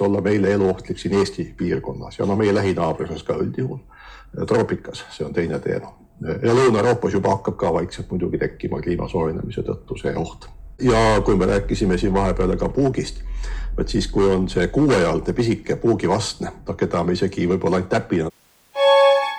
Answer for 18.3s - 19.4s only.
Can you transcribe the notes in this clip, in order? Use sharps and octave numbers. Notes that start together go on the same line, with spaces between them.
C#5 G#5 A5 C#6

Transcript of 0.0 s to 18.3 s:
olla meile eluohtlik siin Eesti piirkonnas ja no meie lähinaabruses ka üldjuhul. troopikas, see on teine teema ja Lõuna-Euroopas juba hakkab ka vaikselt muidugi tekkima kliima soojenemise tõttu see oht. ja kui me rääkisime siin vahepeal ka puugist vot siis, kui on see kuuejalgne pisike puugivastne, noh, keda me isegi võib-olla ainult täpina